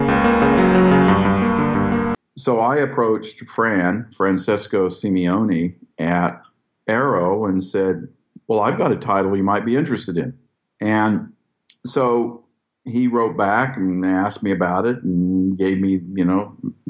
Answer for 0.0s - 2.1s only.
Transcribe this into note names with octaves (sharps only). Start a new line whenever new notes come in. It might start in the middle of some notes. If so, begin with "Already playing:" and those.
Already playing: C#3 A#3
C#2
A#3
C#3
F#3
F#3
C#3
G2
G2
A#3
D3
G2
A#3